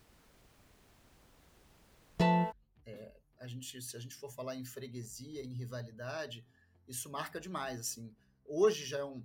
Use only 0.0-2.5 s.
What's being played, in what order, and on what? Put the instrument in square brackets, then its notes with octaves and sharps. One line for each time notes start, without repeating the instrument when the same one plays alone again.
[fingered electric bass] F3 [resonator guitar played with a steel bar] A3 B4 A5